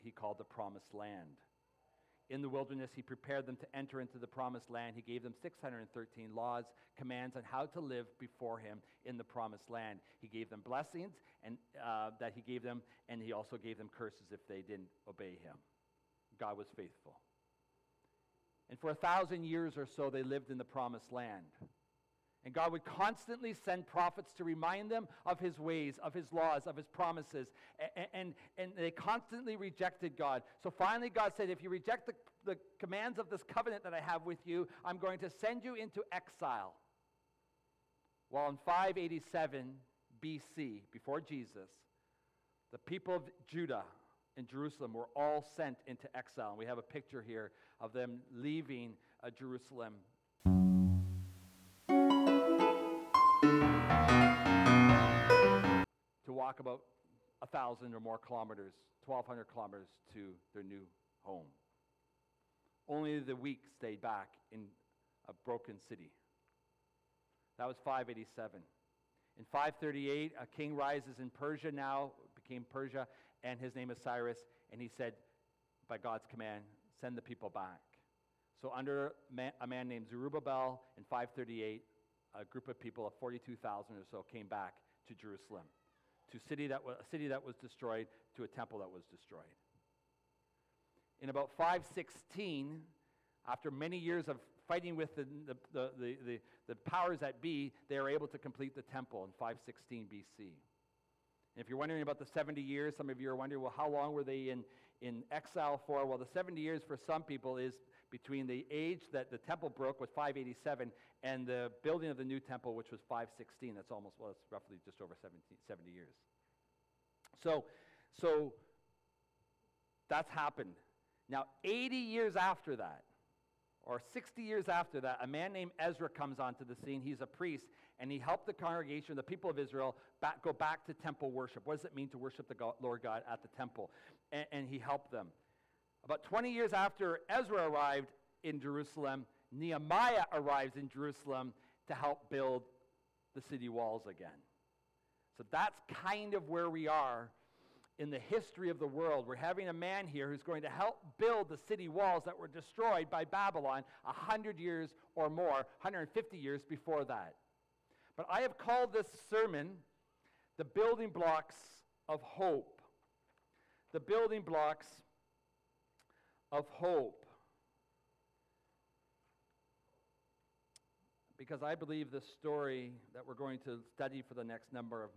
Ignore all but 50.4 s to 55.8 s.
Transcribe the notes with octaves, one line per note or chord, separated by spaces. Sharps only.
F#2
C#4 F#4
B5
B4 E5
E4
G#4 A4 B4
C6
D3
E1
D#2
B2
F5
F#2
B2
A#1
B4
G3
F#2